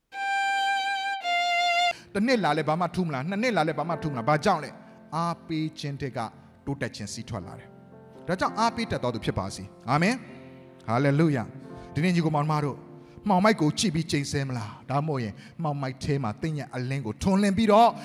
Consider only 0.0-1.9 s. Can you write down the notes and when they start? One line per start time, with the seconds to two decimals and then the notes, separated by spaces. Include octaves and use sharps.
0.17 G5
1.23 F5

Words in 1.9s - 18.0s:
တစ်နှစ်လာလဲဘာမှထူးမလားနှစ်နှစ်လာလဲဘာမှထူးမလားဘာကြောင့်လဲအားပေးခြင်းတွေကတိုးတက်ခြင်းစီးထွက်လာတယ်ဒါကြောင့်အားပေးတတ်တော်သူဖြစ်ပါစေအာမင်ဟာလေလုယာဒီနေ့ညီကောင်မတို့မှောင်မိုက်ကိုကြည့်ပြီးချိန်ဆဲမလားဒါမှမဟုတ်ရင်မှောင်မိုက်ထဲမှာတင်းရဲ့အလင်းကိုထွန်းလင်းပြီးတော့